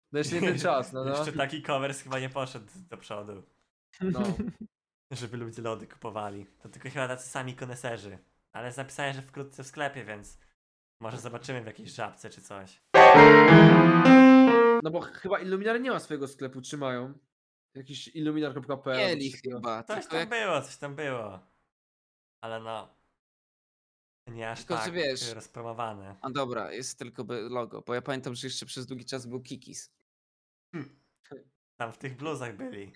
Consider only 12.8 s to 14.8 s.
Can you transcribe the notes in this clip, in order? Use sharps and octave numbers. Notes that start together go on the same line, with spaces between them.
G4 C5 C#5 D#5 F#5 A5
D3 A3 A#4 A#5 G6 C7
D#3 E3 G#3
E3 F3 B3
C4
A#3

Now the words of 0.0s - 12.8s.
No jeszcze nie ten czas, no, no. Jeszcze taki covers chyba nie poszedł do przodu, no. żeby ludzie lody kupowali. To tylko chyba tacy sami koneserzy. Ale zapisałem, że wkrótce w sklepie, więc może zobaczymy w jakiejś żabce czy coś.